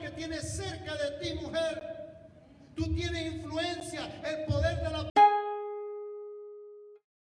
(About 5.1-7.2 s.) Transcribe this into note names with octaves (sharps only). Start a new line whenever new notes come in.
G#4 G#5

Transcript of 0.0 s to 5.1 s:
que tienes cerca de ti, mujer. Tú tienes influencia, el poder de la